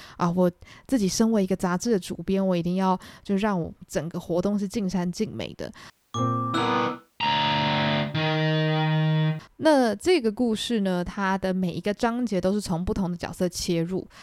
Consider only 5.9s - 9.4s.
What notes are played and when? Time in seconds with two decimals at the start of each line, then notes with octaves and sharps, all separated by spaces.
6.14 A#2 C4 D6
6.54 B3 E4 A#4 E6 F#6
7.21 D2 A#5
8.15 D#3